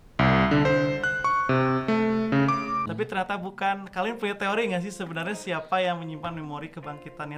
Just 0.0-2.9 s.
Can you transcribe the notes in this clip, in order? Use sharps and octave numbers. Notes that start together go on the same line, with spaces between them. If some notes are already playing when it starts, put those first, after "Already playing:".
C2
D3
C5
F#6
C#6
C3
A3
C#3
D6